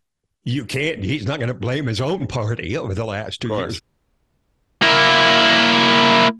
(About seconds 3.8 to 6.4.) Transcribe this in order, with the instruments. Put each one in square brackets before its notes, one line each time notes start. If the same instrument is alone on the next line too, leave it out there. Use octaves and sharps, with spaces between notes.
[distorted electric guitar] A#3 E4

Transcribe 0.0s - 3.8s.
you can't he's not going to blame his own party over the last two years